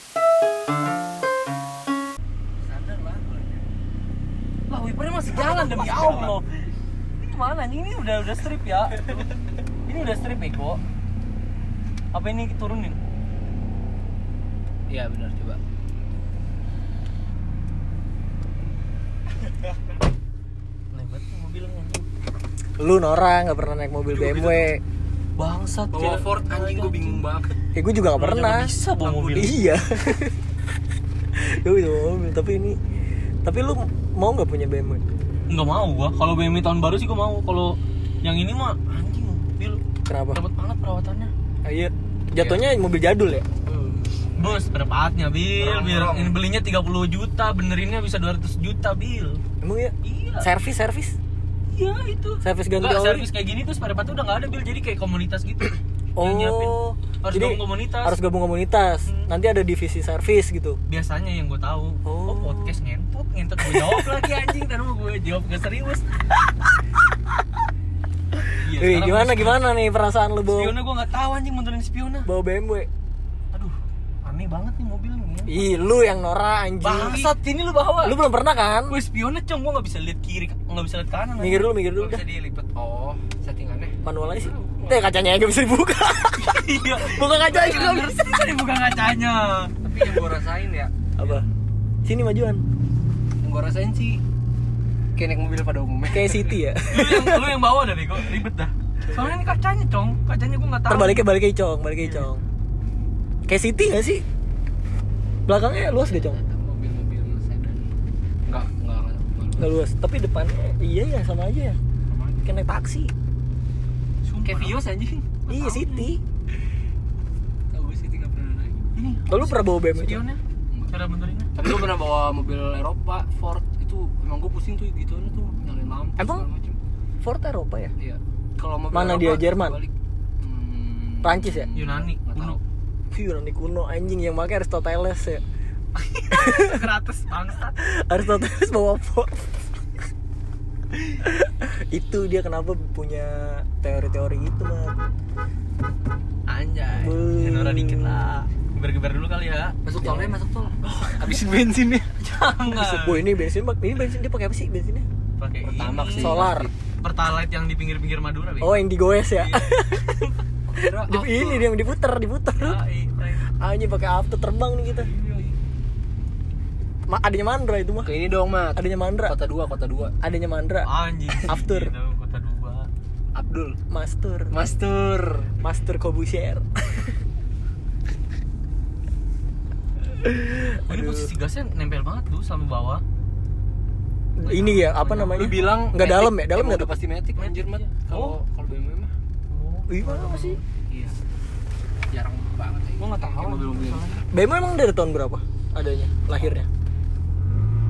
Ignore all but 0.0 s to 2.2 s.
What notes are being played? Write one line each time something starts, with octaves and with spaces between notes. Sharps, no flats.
E5
G#4
D3
F3
C5
C#3
C#4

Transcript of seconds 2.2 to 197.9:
Sadar lah. Lah wipernya masih jalan demi Allah. Anjing? Ini udah udah strip ya. Ini udah strip Eko. Apa ini turunin? Iya benar coba. Naik banget mobilnya anjing. Lu Nora nggak pernah naik mobil BMW. Bangsat Bawa Ford anjing gue bingung banget. Eh gue juga nggak pernah. nggak bisa bawa mobil. Iya. Gue bisa bawa mobil, tapi ini tapi lu mau nggak punya BMW? Enggak mau gua. Kalau BMW tahun baru sih gua mau. Kalau yang ini mah anjing mobil Kenapa? dapat banget perawatannya. Ah, Iya. Jatuhnya mobil jadul ya? Bos, berapatnya Bil? Bil, ini belinya 30 juta, benerinnya bisa 200 juta, Bil. Emang ya? Iya. Servis servis? Iya, itu. Servis ganti oli? servis kayak gini tuh spare part udah enggak ada, Bil. Jadi kayak komunitas gitu. Oh. Yang nyiapin. Harus jadi gabung komunitas. Harus gabung komunitas. Hmm. Nanti ada divisi servis gitu. Biasanya yang gue tahu. Oh. Oh, podcast ngentot, ngentot gue jawab lagi anjing, mau gue jawab gak serius. Iya, Wih, gimana gimana nih perasaan lu bawa Spiona gue gak tahu anjing modelin spiona. bawa BMW? Aduh, aneh banget nih mobil nih. Ih, lu yang Nora anjing. Bangsat, ini lu bawa. Lu belum pernah kan? Gue spiona cong, gue gak bisa lihat kiri, gak bisa lihat kanan. Minggir dulu, minggir dulu dah. bisa dilipet. Oh, settingannya. Manual aja sih. Eh, kacanya aja bisa dibuka. Iya. Buka kaca aja nggak bisa. sih tadi buka kacanya. Tapi yang gue rasain ya, Apa? Sini majuan. yang gue rasain sih kayak naik mobil pada umumnya. Kayak City ya. Lu yang lu yang bawa dah Bego, ribet dah. Soalnya ini kacanya, Cong. Kacanya gue gak tahu. Terbaliknya baliknya Icong, baliknya Icong. Kayak City gak sih? Belakangnya luas gak Cong? Mobil-mobil sedan. Enggak, enggak, enggak. Nggak luas, tapi depannya iya ya sama aja ya. Kayak naik taksi. Kayak Vios anjing. Iya City. Tahu gue nggak pernah naik. Ini. Kalau lu pernah bawa BMW? Spionnya. Cara benerinnya. Tapi gue pernah bawa mobil Eropa, Ford itu emang gue pusing tuh gituannya tuh nyalain lampu Emang? Ford Eropa ya? Iya. Kalau mobil Mana Eropa, dia, Jerman? balik. Hmm, Prancis ya? Yunani, kuno. nanti kuno anjing yang pakai Aristoteles ya. Gratis bangsat. Aristoteles bawa Ford. itu dia kenapa punya teori-teori gitu mah Anjay. Nora dikit lah. Geber-geber dulu kali ya. Masuk tol ya, masuk tol. Habisin bensinnya. Jangan. Boy ini bensin bak ini bensin dia pakai apa sih bensinnya Pakai sih. solar Pertalite yang di pinggir-pinggir Madura, oh yang digoes ya Iya. Ini dia yang diputer diputer anjing pakai after terbang nih kita Ma, adanya Mandra itu mah Ke ini dong, Mat. adanya Mandra Kota 2, kota 2. adanya Mandra Anjing. After. Gitu, kota dua. Abdul. Master Master. Master Kobusier Ini posisi gasnya nempel banget tuh sama bawah. ini ya apa namanya Lu bilang nggak dalam ya dalam nggak pasti Matic anjir, Mat. Kalau kalau BMW mah. Iya mana sih Iya. Jarang banget. Gua nggak tahu. BMW emang dari tahun berapa adanya lahirnya